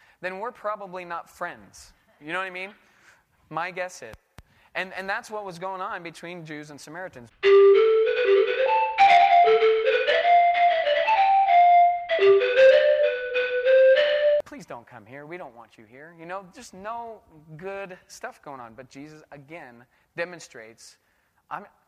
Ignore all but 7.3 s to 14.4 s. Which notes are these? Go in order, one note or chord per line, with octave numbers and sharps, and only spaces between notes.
G4
A4
B4
B4
G4
A4
B4
C5
A5
G5
F5
G5
F5
A4
A4
C5
B4
D5
E5
F5
F5
E5
D5
E5
A5
G5
F5
E5
G4
B4
C5
D5
B4
B4
C5
D5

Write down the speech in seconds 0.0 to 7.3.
then we're probably not friends. You know what I mean? My guess is. And, and that's what was going on between Jews and Samaritans.